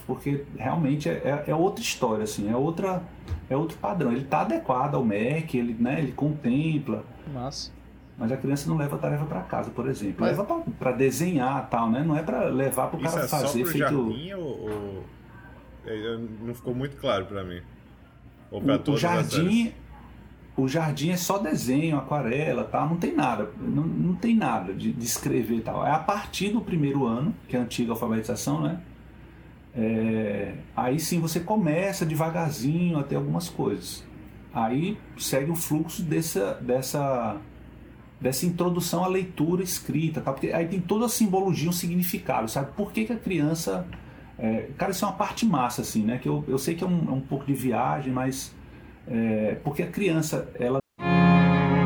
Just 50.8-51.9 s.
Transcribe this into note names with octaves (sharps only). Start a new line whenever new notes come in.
F2 C#3 F3 F4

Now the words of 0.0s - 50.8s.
porque realmente é, é, é, outra história, assim, é outra, é outro padrão. Ele está adequado ao MEC, ele, né, ele contempla. Massa. Mas a criança não leva a tarefa para casa, por exemplo. Mas... Leva para desenhar tal, né? Não é para levar para o cara é fazer só feito. Jardim, ou, ou... É, não ficou muito claro para mim. Ou o, o jardim o jardim é só desenho, aquarela, tá? não tem nada, não, não tem nada de, de escrever tal. É a partir do primeiro ano, que é a antiga alfabetização, né? É, aí sim você começa devagarzinho até algumas coisas. Aí segue o fluxo dessa, dessa, dessa introdução à leitura escrita, tá? porque aí tem toda a simbologia, um significado, sabe? Por que, que a criança. É, cara, isso é uma parte massa, assim, né? Que eu, eu sei que é um, é um pouco de viagem, mas é, porque a criança, ela